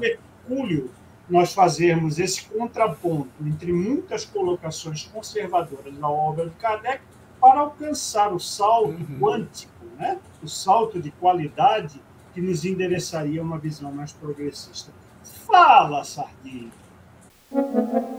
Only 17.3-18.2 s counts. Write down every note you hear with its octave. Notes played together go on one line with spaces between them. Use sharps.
B3 C#4
A3 B3
A#3 C4